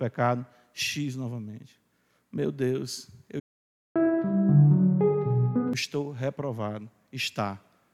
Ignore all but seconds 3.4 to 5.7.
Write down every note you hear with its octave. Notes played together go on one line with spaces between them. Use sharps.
E4
G3
D3
F#3
G#4
B2
B3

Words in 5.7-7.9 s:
estou reprovado. Está.